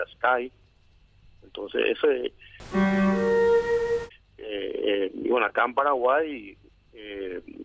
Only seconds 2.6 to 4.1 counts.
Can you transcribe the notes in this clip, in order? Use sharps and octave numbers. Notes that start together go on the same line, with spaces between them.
G3 F#4
A#4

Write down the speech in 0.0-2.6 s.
a Sky. Entonces, ese